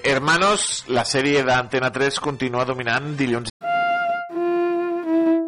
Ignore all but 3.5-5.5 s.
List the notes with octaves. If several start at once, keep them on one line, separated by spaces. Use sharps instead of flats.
F5
F4
E4